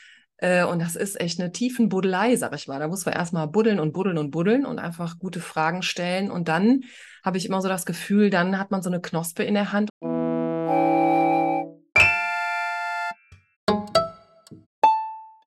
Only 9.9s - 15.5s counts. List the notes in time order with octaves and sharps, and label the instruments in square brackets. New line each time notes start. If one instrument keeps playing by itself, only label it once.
[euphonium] E3 [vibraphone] B3
[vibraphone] D4 E4 C#5 [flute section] G5 G#5
[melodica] F5 A5 [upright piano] D7 E7
[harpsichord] G#3
E5
[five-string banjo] A5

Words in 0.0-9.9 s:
Äh, und das ist echt eine tiefen Buddelei, sag ich mal. Da muss man erstmal buddeln und buddeln und buddeln und einfach gute Fragen stellen. Und dann habe ich immer so das Gefühl, dann hat man so eine Knospe in der Hand.